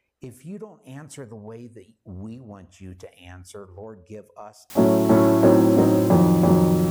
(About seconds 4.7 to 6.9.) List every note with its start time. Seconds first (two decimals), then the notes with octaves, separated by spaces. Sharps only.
4.75 A2 F#3 A3 C#4
5.09 A2 F#3 A3 C#4
5.43 A2 F#3 C4 D#4
5.76 A2 F#3 C4 D#4
6.10 F2 D#3 F#3
6.43 F2 D#3 F#3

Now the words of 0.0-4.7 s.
if you don't answer the way that we want you to answer, Lord, give us